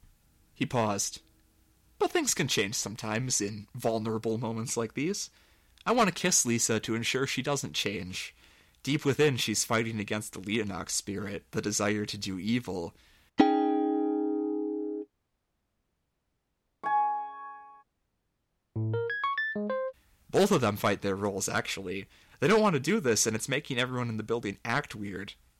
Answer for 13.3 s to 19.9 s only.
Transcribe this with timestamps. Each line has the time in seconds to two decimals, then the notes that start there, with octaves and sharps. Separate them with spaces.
13.40 C#4 D#4 G#4 G5
16.84 G#5 C#6
18.76 A2
18.94 A#4
19.10 G#6
19.24 C#6
19.38 A6
19.56 G#3
19.70 C5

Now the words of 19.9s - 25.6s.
Both of them fight their roles, actually. They don't want to do this, and it's making everyone in the building act weird.